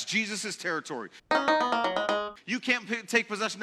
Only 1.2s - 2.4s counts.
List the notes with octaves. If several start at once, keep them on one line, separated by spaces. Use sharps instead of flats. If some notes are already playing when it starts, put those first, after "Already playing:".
D#4
C#4
D#4
B3
A#3
F#3
G#3
G#3